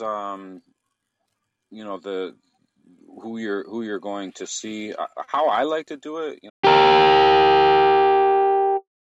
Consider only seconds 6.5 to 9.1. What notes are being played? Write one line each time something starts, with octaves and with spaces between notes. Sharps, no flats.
G4 A#4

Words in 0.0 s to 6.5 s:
um, you know the who you're who you're going to see. Uh, how I like to do it, you